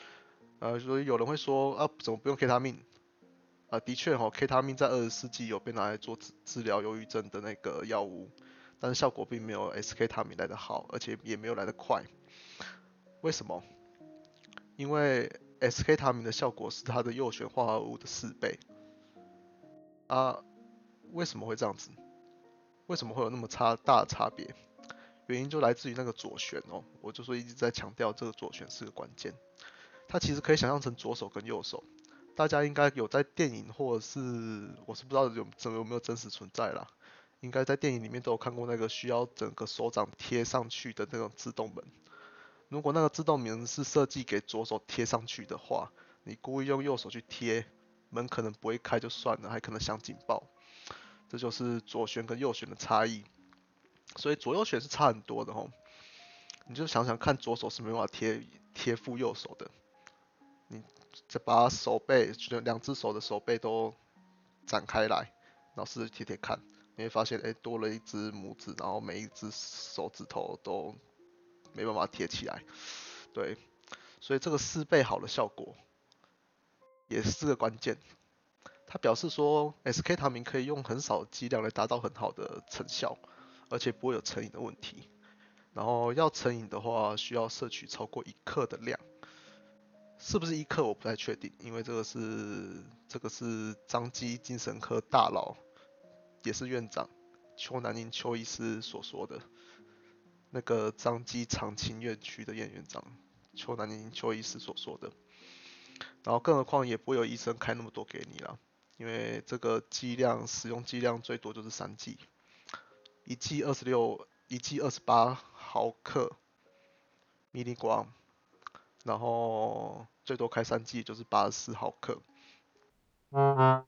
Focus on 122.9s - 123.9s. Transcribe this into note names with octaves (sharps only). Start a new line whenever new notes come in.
C#3
C3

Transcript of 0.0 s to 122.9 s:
呃，所以有人会说啊，怎么不用 K 他命？啊，的确哈，K 他命在二十世纪有被拿来做治治疗忧郁症的那个药物，但是效果并没有 SK 他命来的好，而且也没有来的快。为什么？因为 SK 他命的效果是它的右旋化合物的四倍。啊，为什么会这样子？为什么会有那么差大的差别？原因就来自于那个左旋哦，我就说一直在强调这个左旋是个关键。它其实可以想象成左手跟右手，大家应该有在电影或者是我是不知道有怎有没有真实存在啦，应该在电影里面都有看过那个需要整个手掌贴上去的那种自动门。如果那个自动门是设计给左手贴上去的话，你故意用右手去贴，门可能不会开就算了，还可能响警报。这就是左旋跟右旋的差异，所以左右旋是差很多的吼。你就想想看，左手是没办法贴贴附右手的。你再把手背，两只手的手背都展开来，然后试着贴贴看，你会发现，哎，多了一只拇指，然后每一只手指头都没办法贴起来。对，所以这个四倍好的效果也是个关键。它表示说，SK 糖明可以用很少剂量来达到很好的成效，而且不会有成瘾的问题。然后要成瘾的话，需要摄取超过一克的量。是不是一克我不太确定，因为这个是这个是张基精神科大佬，也是院长邱南宁邱医师所说的，那个张基长青院区的院院长邱南宁邱医师所说的。然后更何况也不会有医生开那么多给你了，因为这个剂量使用剂量最多就是三剂，一剂二十六，一剂二十八毫克 MILY 光。然后最多开三剂就是八十四毫克，